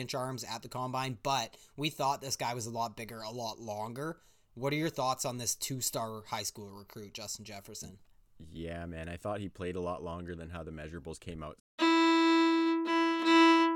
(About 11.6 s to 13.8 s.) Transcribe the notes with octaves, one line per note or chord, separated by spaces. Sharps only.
E4
E4
E4